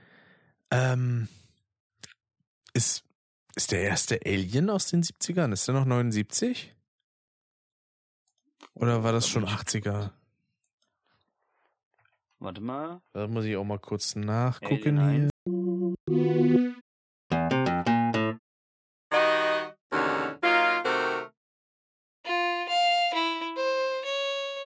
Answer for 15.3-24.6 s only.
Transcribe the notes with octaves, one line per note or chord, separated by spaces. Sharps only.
F#3 F4
D#3 B3 F4 F#4
E2
C3
F2
A#2
A2
D#3 G3 F#4 D#5
D#2 G#2 B2 D3 E3 C#4
F#3 A#3 D#4 F4
C3 D#3 A3 C4 F#4 A#4
F4
F5
E4
C5
C#5